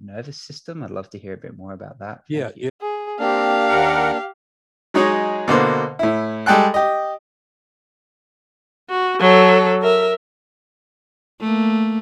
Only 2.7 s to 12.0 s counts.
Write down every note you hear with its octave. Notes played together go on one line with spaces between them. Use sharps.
G#4
A#3 C4 D4 G4 F5
D#2 A#4 F#5
F#3 G#3 D#4 G#4 C#5
B2 D3 A#3 C5
A2 E4
G3 G#3 A4 G5 F#6
G4 D#5
F#4
F#3 A4
A#4 E5
A3 A#3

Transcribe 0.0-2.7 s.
nervous system? I'd love to hear a bit more about that. Thank yeah, you.